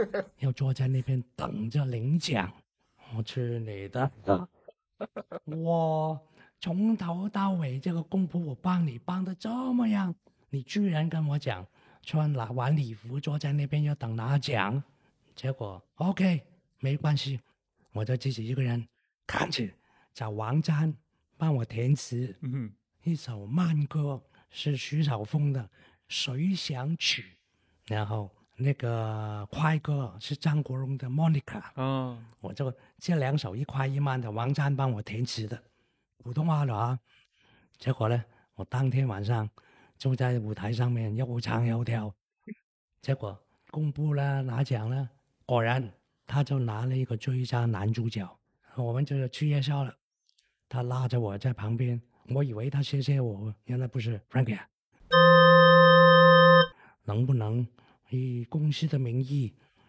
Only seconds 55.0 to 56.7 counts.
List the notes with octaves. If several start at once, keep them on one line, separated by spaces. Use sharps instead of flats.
E3 C5 C6 D#6 A6